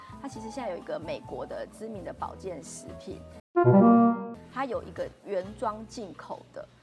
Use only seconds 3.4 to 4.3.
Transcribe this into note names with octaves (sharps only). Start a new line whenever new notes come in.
F4
B2
G3
A#3